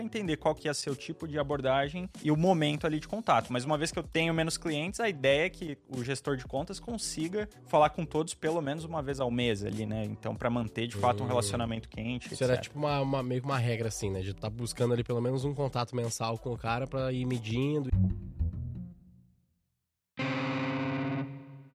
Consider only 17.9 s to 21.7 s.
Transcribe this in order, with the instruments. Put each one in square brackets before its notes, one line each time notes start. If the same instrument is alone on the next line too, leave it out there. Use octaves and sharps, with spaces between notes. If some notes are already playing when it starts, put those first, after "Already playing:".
[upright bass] G2 F#3
F4
F1
E2
E1 D#2
F3
[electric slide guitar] C#3 C4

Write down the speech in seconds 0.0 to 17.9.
entender qual que ia ser o tipo de abordagem e o momento ali de contato. Mas uma vez que eu tenho menos clientes, a ideia é que o gestor de contas consiga falar com todos pelo menos uma vez ao mês ali, né? Então, para manter de fato um relacionamento quente. Isso era tipo uma, uma- meio que uma regra, assim, né? De estar buscando ali pelo menos um contato mensal com o cara pra ir medindo